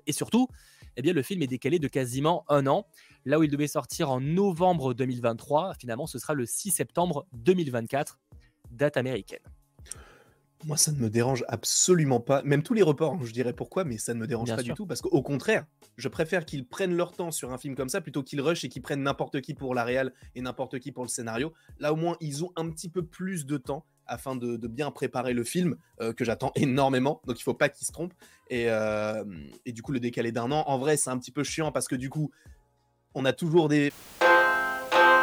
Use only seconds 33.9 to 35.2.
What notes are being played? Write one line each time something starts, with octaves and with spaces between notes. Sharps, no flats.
C3 F3 G#3 C4
C3 F3 G#3 C4